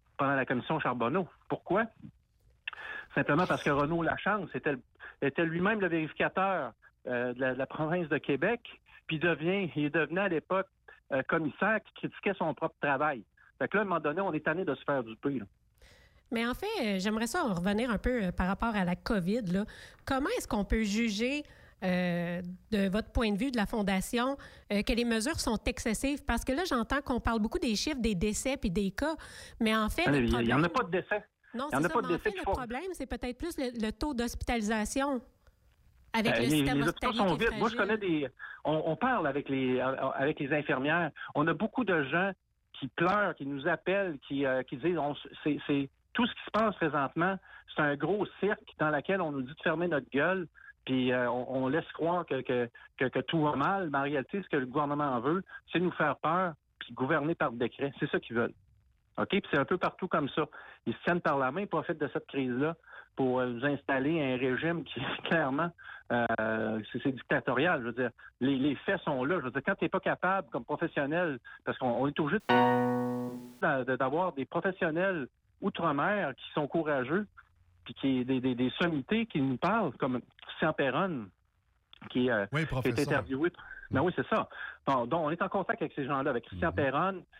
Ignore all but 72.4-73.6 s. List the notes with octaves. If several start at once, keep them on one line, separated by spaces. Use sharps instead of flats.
B2 F#5 A#5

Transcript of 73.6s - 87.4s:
d'avoir des professionnels outre-mer qui sont courageux, puis qui des, des, des sommités qui nous parlent, comme Christian Perron, qui, euh, Oui, qui est interviewé. Ben oui, c'est ça. Bon, donc, on est en contact avec ces gens-là, avec Christian Perron,